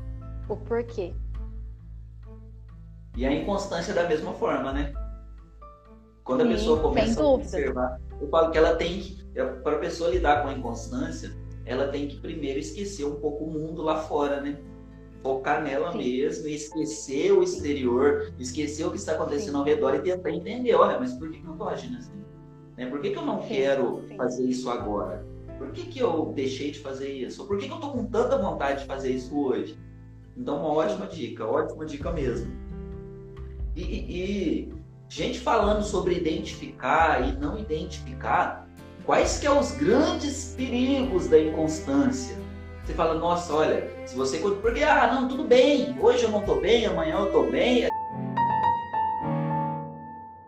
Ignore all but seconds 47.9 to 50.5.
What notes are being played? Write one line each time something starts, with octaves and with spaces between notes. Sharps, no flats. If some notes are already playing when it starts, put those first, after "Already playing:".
Already playing: A5
C3 F#3 A3 C4
A#5
A5
A#5
A5
D#3 A#3 C#4
A5